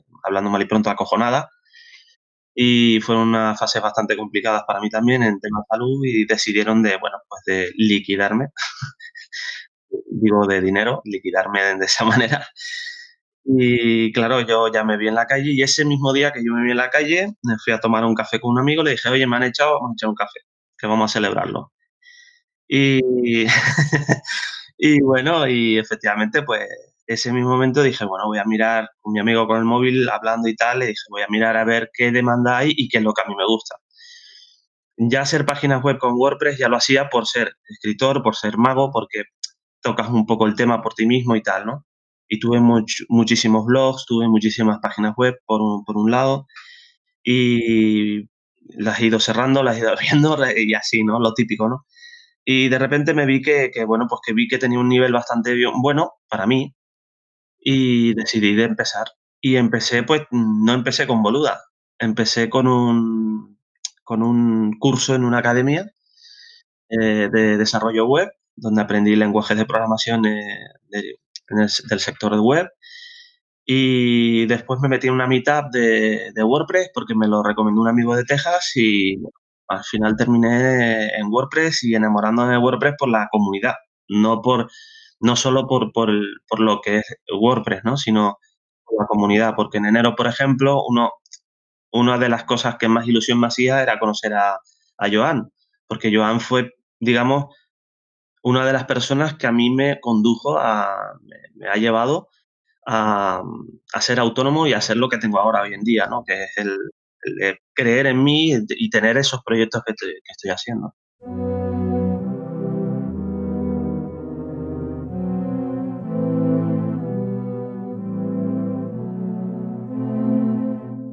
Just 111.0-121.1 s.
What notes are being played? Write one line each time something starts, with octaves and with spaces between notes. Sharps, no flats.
F#2 F#3 B3
C3 E3 G3
E2 D#3 G3 B3
E2 C3 D#3
B2 F#3 C4
A2 E3 A3 C4
B2 G3 B3
A2 E3 G3 C4
B2 F#3 A3
B2 A3 C4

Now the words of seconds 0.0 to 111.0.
hablando mal y pronto, acojonada. Y fueron unas fases bastante complicadas para mí también en tema de salud y decidieron de, bueno, pues de liquidarme, digo de dinero, liquidarme de esa manera. Y claro, yo ya me vi en la calle y ese mismo día que yo me vi en la calle, me fui a tomar un café con un amigo, le dije, oye, me han echado, vamos a echar un café, que vamos a celebrarlo. Y, y bueno, y efectivamente, pues ese mismo momento dije, bueno, voy a mirar con mi amigo con el móvil hablando y tal, le dije, voy a mirar a ver qué demanda hay y qué es lo que a mí me gusta. Ya hacer páginas web con WordPress ya lo hacía por ser escritor, por ser mago, porque tocas un poco el tema por ti mismo y tal, ¿no? y tuve muchísimos blogs, tuve muchísimas páginas web por un, por un lado y las he ido cerrando, las he ido abriendo y así, ¿no? Lo típico, ¿no? Y de repente me vi que, que, bueno, pues que vi que tenía un nivel bastante bueno para mí y decidí de empezar. Y empecé, pues, no empecé con boluda, empecé con un, con un curso en una academia eh, de desarrollo web, donde aprendí lenguajes de programación eh, de, del sector de web. Y después me metí en una mitad de, WordPress porque me lo recomendó un amigo de Texas y al final terminé en WordPress y enamorándome de WordPress por la comunidad, no por no solo por, por, lo que es WordPress, ¿no? sino por la comunidad, porque en enero, por ejemplo, uno, una de las cosas que más ilusión me hacía era conocer a, a Joan, porque Joan fue, digamos, una de las personas que a mí me condujo a, me, ha llevado a, ser autónomo y a ser lo que tengo ahora hoy en día, ¿no? Que es el, creer en mí y tener esos proyectos que, estoy haciendo.